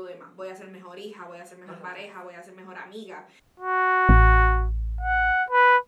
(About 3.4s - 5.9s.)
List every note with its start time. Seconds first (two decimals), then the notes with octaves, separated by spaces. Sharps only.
3.60 F#4
4.09 A1
5.01 F#5
5.50 B4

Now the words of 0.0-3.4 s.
demás. Voy a ser mejor hija, voy a ser mejor Ajá. pareja, voy a ser mejor amiga,